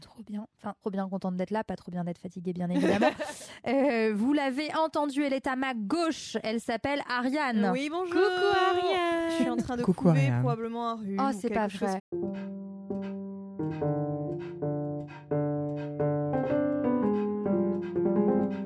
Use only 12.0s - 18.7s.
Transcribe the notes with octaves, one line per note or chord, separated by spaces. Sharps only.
F3
G3
G3
D#3
D#3
D3
F3
D3
D3
D3
C4
C4
D4
B3
G#3
G3
F3
F3
G3
G#3
C4
G3